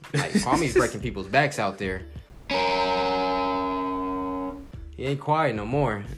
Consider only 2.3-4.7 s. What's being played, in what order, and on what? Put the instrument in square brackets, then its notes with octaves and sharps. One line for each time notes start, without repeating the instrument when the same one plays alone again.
[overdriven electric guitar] C#4 A#4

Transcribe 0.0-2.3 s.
Like Kwame's breaking people's backs out there.